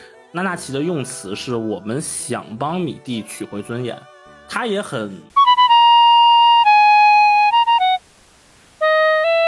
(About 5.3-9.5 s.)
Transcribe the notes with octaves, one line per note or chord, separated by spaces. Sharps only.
C#6
B5
B5
A#5
G#5
A#5
A#5
F#5
D#5
E5